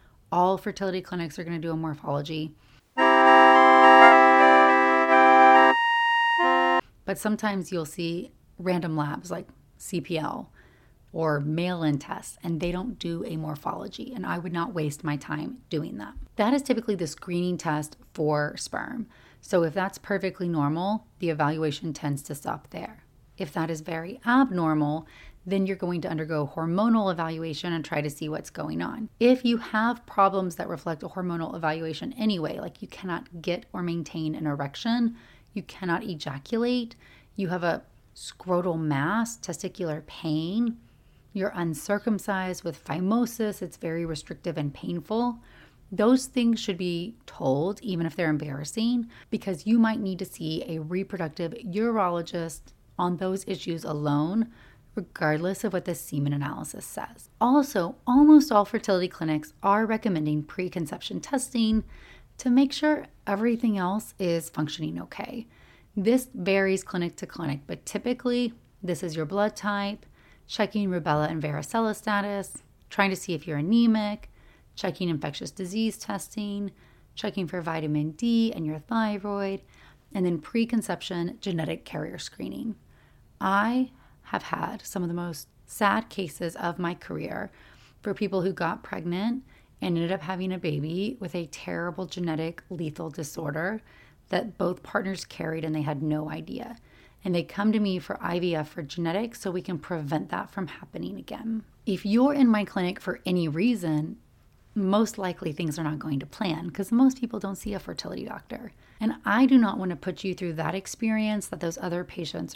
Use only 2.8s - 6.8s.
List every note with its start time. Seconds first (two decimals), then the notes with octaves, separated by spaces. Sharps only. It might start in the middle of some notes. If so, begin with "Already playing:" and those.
2.97 C4 E4 G4 A#5
3.26 A#5
3.54 C6
3.83 A#5
4.01 F5
4.11 E5
4.39 D5
4.68 E5
5.11 G5
5.54 A#5
6.39 C4 F4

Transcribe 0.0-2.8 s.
All fertility clinics are going to do a morphology,